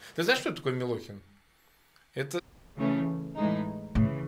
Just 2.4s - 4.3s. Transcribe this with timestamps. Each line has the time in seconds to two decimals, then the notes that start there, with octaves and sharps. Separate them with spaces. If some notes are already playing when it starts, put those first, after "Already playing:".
2.76 C#3 E3 A3 C#4
3.35 A2 E3 G#3 D#4
3.95 A2 C#3 E3